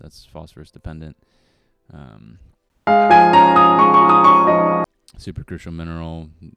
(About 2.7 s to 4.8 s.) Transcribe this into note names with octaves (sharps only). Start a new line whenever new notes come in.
G#3 F5
F3 G#5
C#4 A#5
F3 D#6
G#3 C#6
C#6
F3
D#6
C#4 C#6
F3 D#5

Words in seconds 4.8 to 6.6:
super crucial mineral,